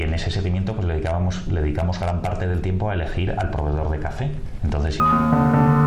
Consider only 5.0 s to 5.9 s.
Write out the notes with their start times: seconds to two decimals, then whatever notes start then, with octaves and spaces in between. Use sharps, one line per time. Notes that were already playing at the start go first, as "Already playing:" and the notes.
Already playing: D#2 D#6
5.12 D#2
5.32 D3
5.53 D3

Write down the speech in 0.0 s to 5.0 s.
en ese seguimiento pues le, dedicábamos, le dedicamos gran parte del tiempo a elegir al proveedor de café. Entonces